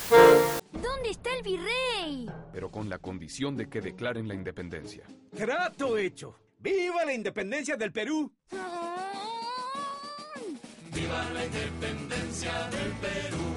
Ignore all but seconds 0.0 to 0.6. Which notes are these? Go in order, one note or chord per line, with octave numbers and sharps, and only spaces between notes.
D3 F3 A#3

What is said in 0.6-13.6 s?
¿Dónde está el virrey? Pero con la condición de que declaren la independencia. Trato hecho. ¡Viva la independencia del Perú! ¡Viva la independencia del Perú!